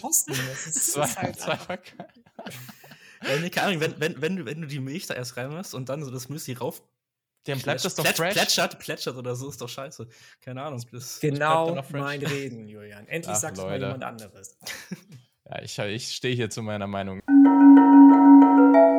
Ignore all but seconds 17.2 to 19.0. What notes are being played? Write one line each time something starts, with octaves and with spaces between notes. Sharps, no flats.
C#4
E4 A#4 C#5 F#5
C#4
E4 A#4 C#5 F#5
C#4
E4 A#4 C#5 F#5
C#4
E4 A#4 C#5 F#5
B4
E5 G#5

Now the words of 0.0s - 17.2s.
Zwei von zwei verkackt. Ja, nee, keine Ahnung, wenn, wenn, wenn, du, wenn du die Milch da erst reinmachst und dann so das Müsli rauf. Dann bleibt das doch fresh. Plätschert, plätschert oder so, ist doch scheiße. Keine Ahnung. Das genau mein Reden, Julian. Endlich Ach, sagst du mal jemand anderes. Ja, ich, ich stehe hier zu meiner Meinung.